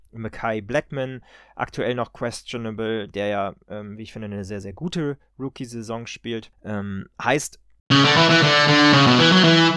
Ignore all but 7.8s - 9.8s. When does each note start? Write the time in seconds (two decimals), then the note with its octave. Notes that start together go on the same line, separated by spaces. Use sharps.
7.91 C#3
8.04 D3
8.16 E3
8.29 E3
8.42 D3
8.68 D3
8.93 C#3
9.06 B2
9.19 E3
9.32 F#3
9.44 E3